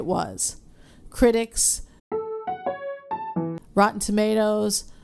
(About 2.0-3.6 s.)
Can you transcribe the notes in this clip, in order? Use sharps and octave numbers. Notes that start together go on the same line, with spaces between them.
A4
F#5
C#5
A5
E3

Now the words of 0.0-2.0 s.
was. Critics,